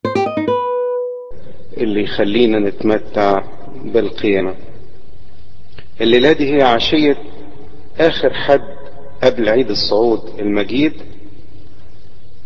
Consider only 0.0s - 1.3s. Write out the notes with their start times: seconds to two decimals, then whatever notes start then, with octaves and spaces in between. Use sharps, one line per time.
0.05 C5
0.15 G4
0.26 D#5
0.37 D#4
0.48 B4